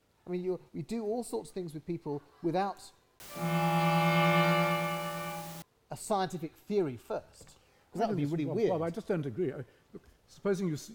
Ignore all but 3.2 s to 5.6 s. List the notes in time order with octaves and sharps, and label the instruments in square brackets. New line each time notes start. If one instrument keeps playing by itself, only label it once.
[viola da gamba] E3 F3 D5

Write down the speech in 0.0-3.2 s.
I mean, you we do all sorts of things with people without